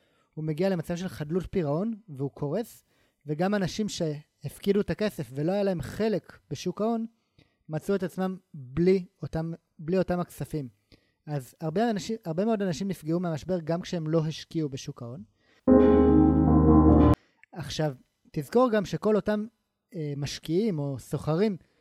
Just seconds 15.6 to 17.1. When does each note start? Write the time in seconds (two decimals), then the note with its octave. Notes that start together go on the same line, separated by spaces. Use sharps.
15.67 D#2 G#3 C4
15.88 D#2
16.08 D#3
16.27 D#3
16.47 D#2
16.68 D#2
16.88 A#1